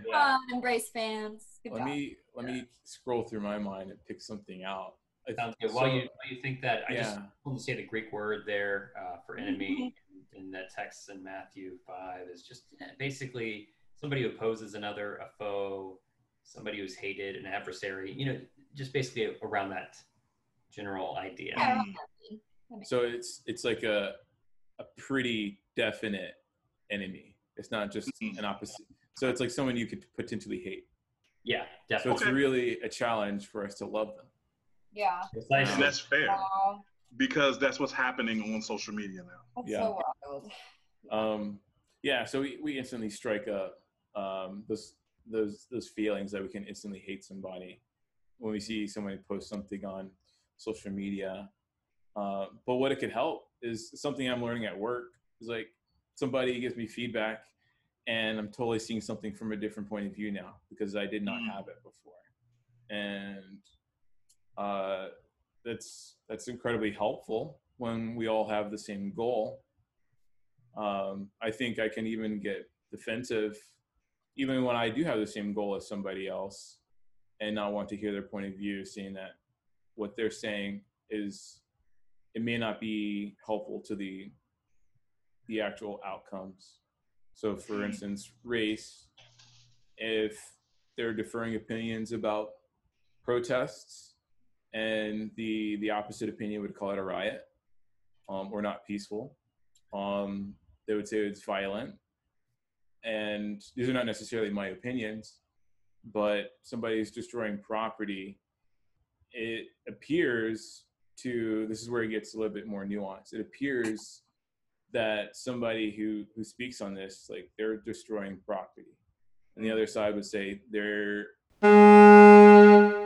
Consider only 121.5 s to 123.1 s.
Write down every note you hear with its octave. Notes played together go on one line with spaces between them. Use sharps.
G#3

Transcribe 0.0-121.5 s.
Come on, embrace fans. Good Let job. me let me scroll through my mind and pick something out. I th- Sounds good. While you while you think that, I just yeah. want to say the Greek word there uh, for enemy in that text in Matthew five is just basically somebody who opposes another, a foe, somebody who's hated, an adversary. You know, just basically around that general idea. Yeah. So it's it's like a a pretty definite enemy. It's not just Mhm. an opposite. So it's like someone you could potentially hate. Yeah, definitely. So it's Okay. really a challenge for us to love them. yeah. Precisely. and that's fair Wow. because that's what's happening on social media now That's Yeah. so wild. Um, yeah, so we, we instantly strike up um, those those those feelings that we can instantly hate somebody when we see somebody post something on social media. Uh, but what it could help is something I'm learning at work is like somebody gives me feedback and I'm totally seeing something from a different point of view now because I did not Mm. have it before. And uh, that's that's incredibly helpful when we all have the same goal. Um, I think I can even get defensive, even when I do have the same goal as somebody else, and not want to hear their point of view, seeing that what they're saying is it may not be helpful to the the actual outcomes. So, for instance, race, if they're deferring opinions about protests and the the opposite opinion would call it a riot um, or not peaceful. Um, they would say it's violent, and these are not necessarily my opinions, but somebody's destroying property. It appears to this is where it gets a little bit more nuanced. It appears that somebody who who speaks on this like they're destroying property, and the other side would say they're